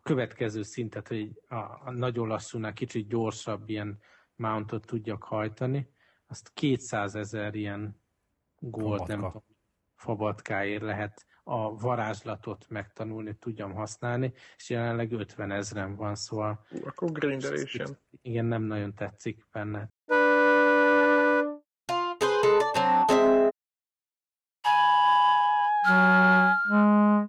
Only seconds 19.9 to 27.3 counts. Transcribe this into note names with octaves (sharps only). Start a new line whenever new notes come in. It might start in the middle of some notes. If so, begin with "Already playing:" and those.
D4 B4
F4
G#4 B4 C5
G#3 A4 B4
D5
F#3 C4 D4
G#3 C4 C#5 E5
G#5 B5
F#3 F6
G#3